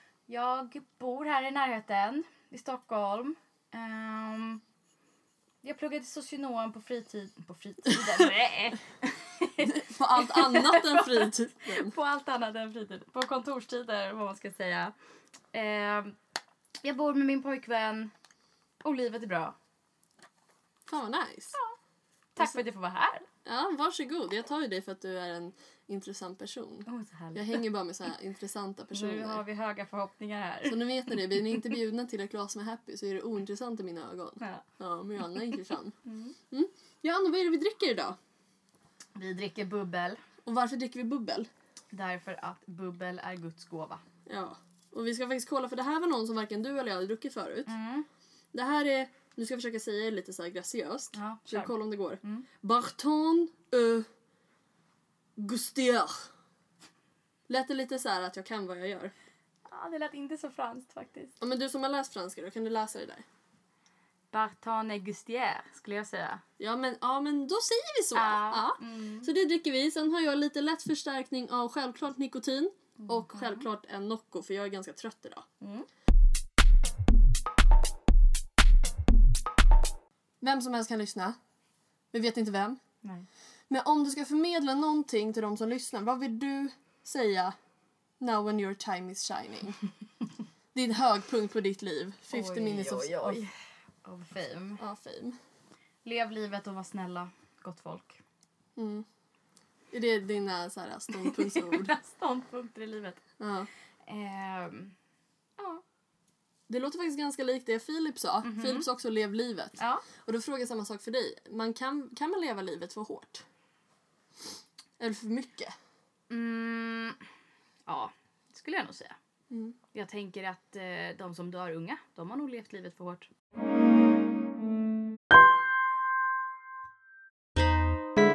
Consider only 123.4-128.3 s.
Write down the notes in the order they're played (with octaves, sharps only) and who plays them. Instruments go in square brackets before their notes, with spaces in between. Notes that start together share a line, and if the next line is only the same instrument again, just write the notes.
[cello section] G#3 A#3 C#4 D#4
A3
[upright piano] C6 G6
[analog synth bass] E2 [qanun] D#4 C5 B5
[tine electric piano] D3 E4 B6 [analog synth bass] G#3 [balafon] G#4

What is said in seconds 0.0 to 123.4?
Jag bor här i närheten, i Stockholm. Ehm, Jag pluggade socionom på fritid... På fritiden? Nej! På allt annat än fritiden. på allt annat än fritid. På kontorstider, vad man ska säga. Ehm, Jag bor med min pojkvän och livet är bra. Fan vad nice. Tack för att jag får vara här. Ja, varsågod. Jag tar ju dig för att du är en intressant person. Oh, så härligt. Jag hänger bara med så här intressanta Nu personer. har vi höga förhoppningar här. Så nu vet ni det, blir ni inte bjudna till ett glas med Happy så är det ointressant i mina ögon. Ja. Ja, men Johanna är intressant. Mm. Mm. Johanna, vad är det vi dricker idag? Vi dricker bubbel Och varför dricker vi bubbel? därför att bubbel är Guds gåva. Ja. Och vi ska faktiskt kolla, för det här var någon som varken du eller jag hade druckit förut. Mm. Det här är, nu ska jag försöka säga det lite så här graciöst. Ja, kör. kolla om det går. Mm. Barton euh, Gustier. Lät det lite så här att jag kan vad jag gör? Ja, det lät inte så franskt faktiskt. Ja, men du som har läst franska då, kan du läsa det där? Barton Gustier skulle jag säga. Ja men, ja, men då säger vi så. Ja. Ja. Mm. Så det dricker vi. Sen har jag lite lätt förstärkning av självklart nikotin och självklart en Nocco för jag är ganska trött idag. Mm. Vem som helst kan lyssna. Vi vet inte vem. Nej. Men om du ska förmedla någonting till de som lyssnar, vad vill du säga now when your time is shining? Din högpunkt på ditt liv. 50 minutes of, oj, oj. Of fame. ja, fame. Lev livet och var snälla, gott folk. Mm. Är det dina så här, ståndpunktsord? Ståndpunkter i livet. ja. Ja. Det låter faktiskt ganska likt det Filip sa. Filip sa också lev livet. ja. Och då frågar jag samma sak för dig. Man kan, kan man leva livet för hårt? Eller för mycket? Mm, ja, det skulle jag nog säga. Mm. Jag tänker att eh, de som dör unga, de har nog levt livet för hårt.